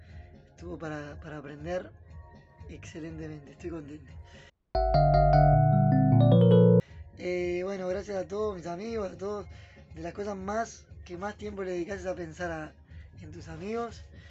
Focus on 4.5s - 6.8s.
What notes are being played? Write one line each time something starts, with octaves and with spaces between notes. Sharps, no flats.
G#1 E5 F#5
D3 D#5 F5
G#1 D#5 F5
D3 E5 F#5
A#2
G3
C4
A#2
D5
F3 B4 C#5
A#4
F3 A4 B4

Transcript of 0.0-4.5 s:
estuvo para, para aprender excelentemente, estoy contento.